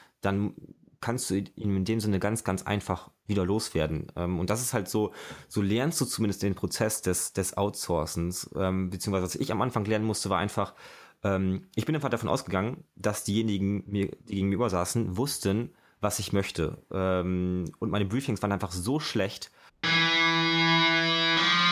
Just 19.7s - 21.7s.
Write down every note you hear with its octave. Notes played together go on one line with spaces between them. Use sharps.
E3
F3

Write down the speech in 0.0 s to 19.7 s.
dann kannst du ihn in dem Sinne ganz, ganz einfach wieder loswerden. Ähm, und das ist halt so, so lernst du zumindest den Prozess des, des Outsourcens, ähm, beziehungsweise was ich am Anfang lernen musste, war einfach, ähm, ich bin einfach davon ausgegangen, dass diejenigen, mir, die gegenüber saßen, wussten, was ich möchte. Ähm, und meine Briefings waren einfach so schlecht,